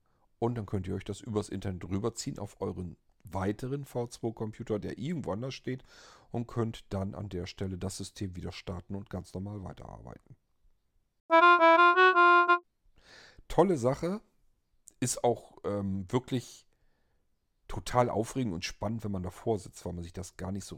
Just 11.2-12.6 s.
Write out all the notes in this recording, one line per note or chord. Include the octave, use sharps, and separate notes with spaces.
E4
F4
E4
F4
F#4
F4
F4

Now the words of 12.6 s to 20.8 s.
Tolle Sache, ist auch ähm, wirklich total aufregend und spannend, wenn man davor sitzt, weil man sich das gar nicht so